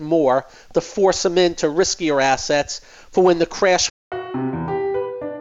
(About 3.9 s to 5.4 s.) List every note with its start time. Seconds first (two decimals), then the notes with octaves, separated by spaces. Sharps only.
4.12 F#4
4.34 C3
4.53 E2
4.68 G4
4.94 B4
5.21 D4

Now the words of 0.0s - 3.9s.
more, to force them into riskier assets for when the crash